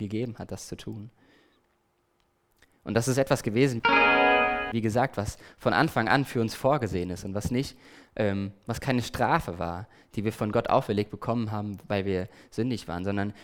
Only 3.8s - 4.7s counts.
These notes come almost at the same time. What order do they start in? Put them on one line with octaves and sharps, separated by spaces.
A#4 C#4 G#4 D#5 B3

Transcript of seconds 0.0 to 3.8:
gegeben hat, das zu tun. Und das ist etwas gewesen,